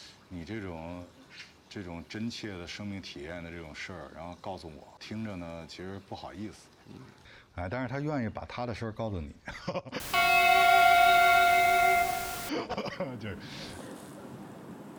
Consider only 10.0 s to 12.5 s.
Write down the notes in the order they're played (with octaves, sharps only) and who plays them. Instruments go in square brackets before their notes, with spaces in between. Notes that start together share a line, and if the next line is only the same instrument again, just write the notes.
[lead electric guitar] F#4 [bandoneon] F5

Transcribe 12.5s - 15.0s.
就是。